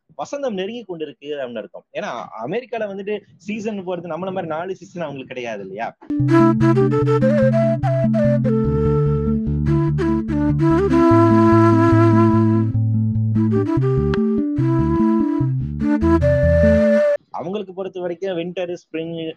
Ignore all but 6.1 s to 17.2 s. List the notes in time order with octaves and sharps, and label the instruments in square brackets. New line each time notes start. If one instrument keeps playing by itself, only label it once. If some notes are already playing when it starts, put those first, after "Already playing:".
Already playing: [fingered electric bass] D4
C3
[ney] E4
[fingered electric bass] A3
[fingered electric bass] C3 [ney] E4
[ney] G4
[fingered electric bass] D4
[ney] A4
[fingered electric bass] C3 [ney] A4
[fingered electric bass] A3 [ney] C5
[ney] D5
[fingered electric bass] C3 [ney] C5
[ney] E5
[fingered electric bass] D4
[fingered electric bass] C3 [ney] G5
[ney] E5
[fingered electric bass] A3
[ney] E5
D5
[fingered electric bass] C3
[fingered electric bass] A3 [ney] C5
[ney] A4
[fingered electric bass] D2
D3
D2
A3
D2
[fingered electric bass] D3 [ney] E4
[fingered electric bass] D2
[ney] G4
E4
[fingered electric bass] A3
[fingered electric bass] D2 [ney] D4 E4
[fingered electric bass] D3
[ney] E4
[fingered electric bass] D2
[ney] G4
[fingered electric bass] C4 [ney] E4
[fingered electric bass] A2
A3
A2
C4
A2
A3
A2
C4
A2
A3
A2
[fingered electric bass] A3 [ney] E4
[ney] G4
[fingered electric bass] D4
[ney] E4
[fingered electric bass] C3 [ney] G4
[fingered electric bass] D2
A3
D4
[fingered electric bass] C3 [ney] E4
[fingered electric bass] D2
A3
D4
C3
D2
[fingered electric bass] A3 [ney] D4
[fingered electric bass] E2 [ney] E4
[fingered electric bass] C3 [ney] D5
[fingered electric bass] E2
A3